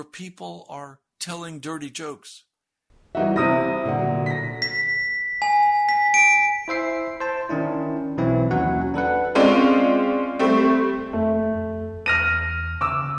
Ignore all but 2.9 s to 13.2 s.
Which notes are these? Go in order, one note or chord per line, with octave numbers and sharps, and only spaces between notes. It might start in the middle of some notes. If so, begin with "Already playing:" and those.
E3 G3 D#4 F#4 E5
C3 E4 D#6 A#6
A#2 D3 F#5
F#3
A#6 B6
B6
G#5
B6
D7
E4 C5 E5 C7
C5 A5
D#3 C#4 D4 E4
B1 E3 C4 E4 C#5
D#2 F#3 C#4 F#4 F#5
D4 A4 B4 F#5
G#3 C4 C#4 F4 D5
G3 A3 C4
F1
F2 A3
F2
E2 F6 A#6 D#7
C#3 D6 E6